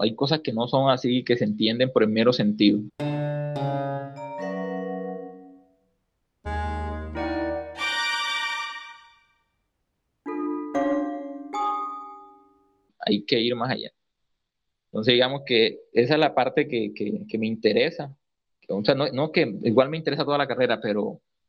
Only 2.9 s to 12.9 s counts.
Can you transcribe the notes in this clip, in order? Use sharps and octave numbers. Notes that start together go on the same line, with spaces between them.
D3
C#3
D5 A#5
F#3 C#4 A#4 B4 E5 F#5
D#2 G#3
D#3 E4 D5 F#5
A#5 D6 F#6 G6 A#6
D4 F4 A4
C#4 D4 F#4 C#5 F5 D6
G4 G#5 D#6